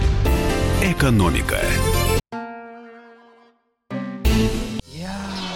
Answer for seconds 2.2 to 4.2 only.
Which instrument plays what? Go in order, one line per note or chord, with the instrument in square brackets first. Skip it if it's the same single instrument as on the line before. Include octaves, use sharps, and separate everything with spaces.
[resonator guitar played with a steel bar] A#3 [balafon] A5
[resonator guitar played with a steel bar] C3 [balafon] G3 B3 C#5